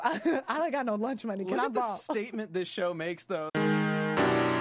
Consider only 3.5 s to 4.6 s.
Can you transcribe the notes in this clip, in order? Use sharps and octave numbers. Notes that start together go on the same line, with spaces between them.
D#3 G#3
F#2 B2 D4 E4 G4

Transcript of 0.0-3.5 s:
I, I don't got no lunch money. Can I at the statement this show makes, though.